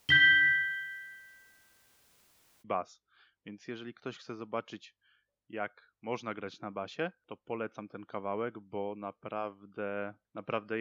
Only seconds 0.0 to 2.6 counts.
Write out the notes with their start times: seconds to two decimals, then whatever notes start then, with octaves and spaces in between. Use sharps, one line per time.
0.09 G6 B6 G7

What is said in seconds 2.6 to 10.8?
bas. Więc jeżeli ktoś chce zobaczyć jak można grać na basie, to polecam ten kawałek, bo naprawdę, naprawdę